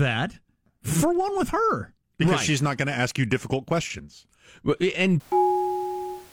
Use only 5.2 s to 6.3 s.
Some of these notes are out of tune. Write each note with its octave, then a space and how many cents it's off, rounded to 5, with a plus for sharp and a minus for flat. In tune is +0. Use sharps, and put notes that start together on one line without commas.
F#4 -15 G#5 +0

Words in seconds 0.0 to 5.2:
that for one with her? Because Right. she's not going to ask you difficult questions. And